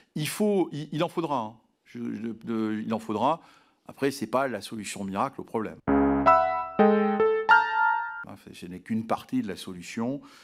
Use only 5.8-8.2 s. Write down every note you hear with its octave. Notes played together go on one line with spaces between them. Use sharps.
C#2 C#3
E5 F#5 B5 E6
G#3 A4 D#5 G5
A4
A5 A#5 F6 G6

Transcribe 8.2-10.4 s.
Hein. Ce n'est qu'une partie de la solution.